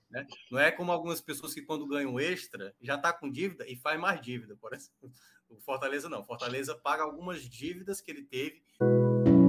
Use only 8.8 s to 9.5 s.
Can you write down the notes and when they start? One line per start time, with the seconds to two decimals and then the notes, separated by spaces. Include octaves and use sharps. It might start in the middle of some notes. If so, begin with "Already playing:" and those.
Already playing: B2 G#3 E4 F#4 B4
9.26 F#3 C#4 E4